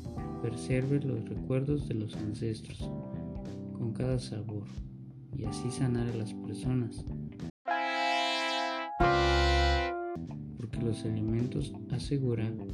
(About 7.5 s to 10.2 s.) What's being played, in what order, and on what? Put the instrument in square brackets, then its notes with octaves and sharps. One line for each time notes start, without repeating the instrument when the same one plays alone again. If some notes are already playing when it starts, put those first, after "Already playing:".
[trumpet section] C4 E4 [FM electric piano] F5 G#5
[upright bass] C#2 [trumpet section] C4 B4 [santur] F4 D5